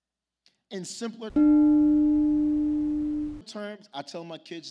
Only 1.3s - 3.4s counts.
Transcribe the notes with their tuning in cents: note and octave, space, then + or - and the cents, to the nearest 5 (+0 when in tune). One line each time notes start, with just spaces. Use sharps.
D4 +35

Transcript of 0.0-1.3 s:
In simpler